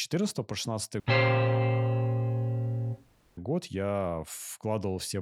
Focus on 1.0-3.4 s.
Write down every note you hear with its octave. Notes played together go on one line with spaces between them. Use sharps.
A#2 C#4 G4 C5 F5